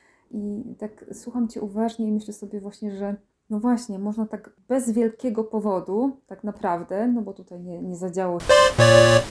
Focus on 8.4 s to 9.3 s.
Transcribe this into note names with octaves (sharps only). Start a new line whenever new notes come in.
C5 D5 C6
A#2 C#5 D5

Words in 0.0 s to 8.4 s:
I tak słucham Cię uważnie i myślę sobie właśnie, że no właśnie, można tak bez wielkiego powodu, tak naprawdę, no bo tutaj nie, nie zadziało